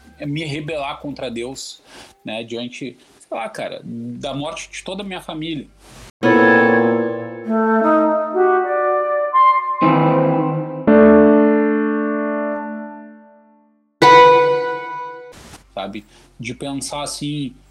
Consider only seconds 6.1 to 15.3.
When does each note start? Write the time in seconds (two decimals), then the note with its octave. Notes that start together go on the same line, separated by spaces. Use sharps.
6.23 A#2 B3 C4 E4 F4 A4 C#5
7.45 A3
7.82 D#4
8.34 F#4 G4
8.64 D5
9.32 C6
9.82 D#3 E3 C4
10.87 A3 D4
14.02 B4 F#5 B5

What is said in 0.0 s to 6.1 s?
me rebelar contra Deus, né, diante, sei lá, cara, da morte de toda a minha família,